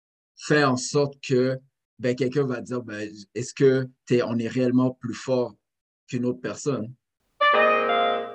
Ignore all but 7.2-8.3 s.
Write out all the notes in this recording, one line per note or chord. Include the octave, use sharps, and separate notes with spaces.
D5
A#2 G#3 C4 D#5
F5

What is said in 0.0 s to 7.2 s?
fait en sorte que ben, quelqu'un va dire ben, est-ce que on est réellement plus fort qu'une autre personne?